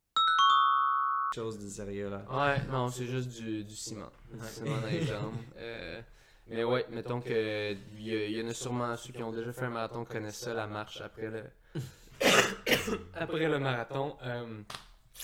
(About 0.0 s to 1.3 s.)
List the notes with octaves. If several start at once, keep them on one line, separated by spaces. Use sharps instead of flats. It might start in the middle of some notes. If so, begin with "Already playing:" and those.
E6
F#6
C#6
D#6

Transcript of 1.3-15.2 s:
chose de sérieux là. Ouais, non, c'est juste du, du ciment. Du ciment dans les jambes. Euh, mais ouais, mettons que il y, en a sûrement ceux qui ont déjà fait un marathon qui connaissent ça, la marche après le après le marathon. euh,